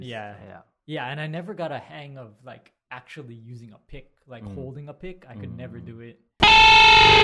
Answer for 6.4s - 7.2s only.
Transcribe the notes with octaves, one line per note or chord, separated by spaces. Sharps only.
G#4 A4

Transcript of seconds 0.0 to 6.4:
yeah, Yeah. yeah. And I never got a hang of like actually using a pick, like Mm. holding a pick. I could never do it.